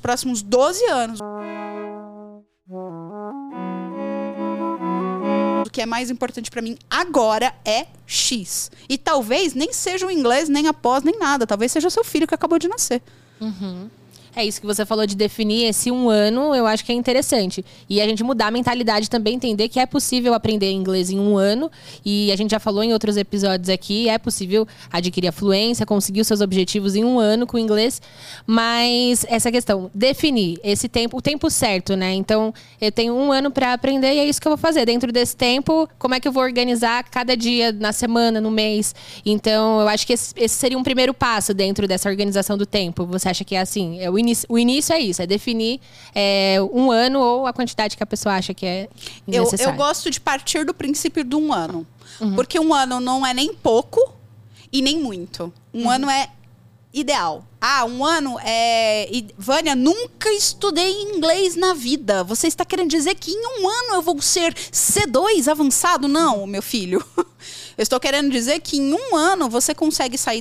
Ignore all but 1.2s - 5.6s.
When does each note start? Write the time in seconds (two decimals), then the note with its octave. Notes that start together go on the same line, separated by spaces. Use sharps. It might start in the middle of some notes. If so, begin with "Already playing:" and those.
Already playing: G#3
1.39 E4 G#4
2.67 F#3
2.89 E3
3.10 G#3
3.31 C#4
3.52 F#3 B3 E4
3.94 G#3 C#4
4.36 G#3 C#4 E4
4.58 E4
4.79 F#3 B3 E4
5.00 F#4
5.22 G#3 C#4 E4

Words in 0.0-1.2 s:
próximos 12 anos,